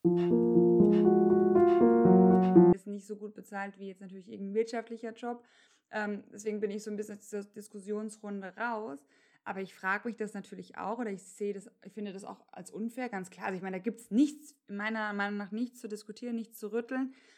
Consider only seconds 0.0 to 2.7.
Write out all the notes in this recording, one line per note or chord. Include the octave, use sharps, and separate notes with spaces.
F3
A#3
F3
G#3
F#4
F#4
F4
A#3
F#3
F#4
F3